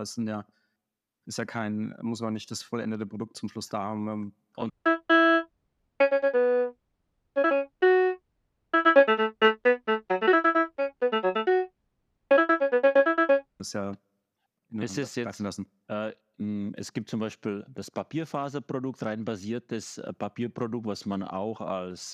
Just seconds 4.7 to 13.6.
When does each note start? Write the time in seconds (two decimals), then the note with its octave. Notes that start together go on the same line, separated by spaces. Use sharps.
4.86 E4
5.10 E4
6.00 C#4
6.12 C#4
6.23 C#4
6.34 B3
7.36 C#4
7.44 E4
7.51 C#4
7.82 F#4
8.74 E4
8.85 E4
8.96 C#4
9.08 A3
9.18 A3
9.42 A3
9.65 B3
9.88 A3
10.10 F#3
10.22 A3
10.27 F#4
10.33 E4
10.44 E4
10.55 E4
10.79 C#4
11.02 B3
11.12 A3
11.24 F#3
11.35 A3
11.47 F#4
12.31 C#4
12.38 E4
12.49 E4
12.61 C#4
12.72 B3
12.83 C#4
12.95 C#4
13.06 E4
13.18 E4
13.29 C#4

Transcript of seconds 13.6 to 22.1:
es ja es ist jetzt, lassen. Äh, es gibt zum Beispiel das Papierfaserprodukt, rein basiertes äh, Papierprodukt, was man auch als